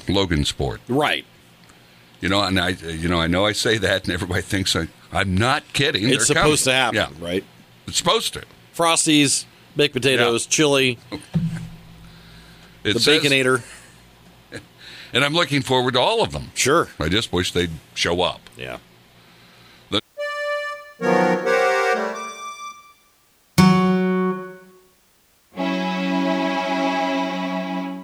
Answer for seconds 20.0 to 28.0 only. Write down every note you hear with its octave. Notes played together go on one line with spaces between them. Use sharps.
D5
D#3 F3 F#3 B3 A#4 C#5
G4 A#4 C5 C#5 F#5
G3 A3
D6
F#3
F#3 C#4 E4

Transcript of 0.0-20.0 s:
Logansport. Right. You know, and I, you know, I know I say that, and everybody thinks I, I'm not kidding. It's They're supposed to coming. happen, Yeah, right? it's supposed to. Frosties, baked potatoes, chili, It the says- Baconator. and I'm looking forward to all of them. Sure. I just wish they'd show up. Yeah. The